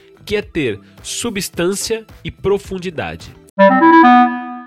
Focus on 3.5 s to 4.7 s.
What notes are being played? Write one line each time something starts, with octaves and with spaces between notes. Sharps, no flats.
G3
C4
E4
E4
B3